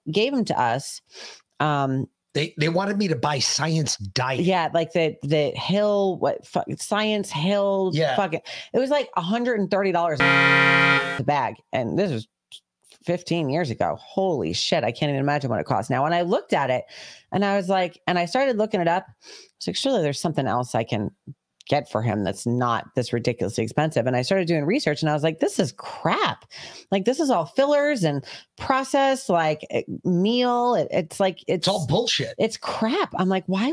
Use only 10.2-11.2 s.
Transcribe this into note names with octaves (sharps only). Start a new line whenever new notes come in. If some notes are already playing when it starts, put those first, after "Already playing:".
Already playing: C#3 F3 C#4 A#4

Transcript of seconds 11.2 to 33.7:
a bag and this was 15 years ago holy shit i can't even imagine what it costs now and i looked at it and i was like and i started looking it up i was like surely there's something else i can get for him that's not this ridiculously expensive and i started doing research and i was like this is crap like this is all fillers and processed like eh, meal it, it's like It's all bullshit. it's crap. I'm like, why